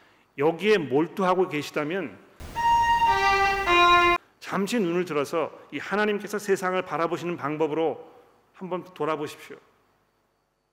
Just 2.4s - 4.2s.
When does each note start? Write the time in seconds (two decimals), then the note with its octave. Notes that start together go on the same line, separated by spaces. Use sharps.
2.56 A#5
3.09 G4
3.66 F4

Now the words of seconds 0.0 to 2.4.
여기에 몰두하고 계시다면